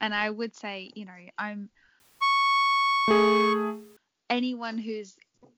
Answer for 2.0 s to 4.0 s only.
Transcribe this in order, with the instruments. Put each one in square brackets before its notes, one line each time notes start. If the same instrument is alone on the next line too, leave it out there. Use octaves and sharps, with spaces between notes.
[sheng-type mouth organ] C#6
[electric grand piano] A3 G#4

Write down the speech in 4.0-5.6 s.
anyone who's